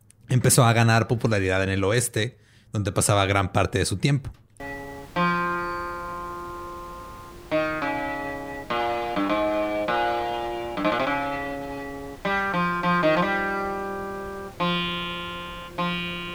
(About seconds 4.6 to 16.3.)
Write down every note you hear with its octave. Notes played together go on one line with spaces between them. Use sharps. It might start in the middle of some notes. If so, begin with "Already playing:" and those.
Already playing: C#3
F3
D#3
C#3
A#2
G2
G#2
A#2
G2
G#2
A#2
C3
C#3
G3
F3
F3
D#3
F3
G3
F3
F3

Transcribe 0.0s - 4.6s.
empezó a ganar popularidad en el oeste, donde pasaba gran parte de su tiempo.